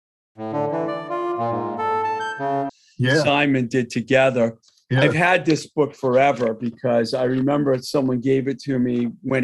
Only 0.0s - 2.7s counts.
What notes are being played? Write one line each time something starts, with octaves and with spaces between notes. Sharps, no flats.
A2
D3
E3
D5
F4
A#2
G#2
A4
A5
G6
C#3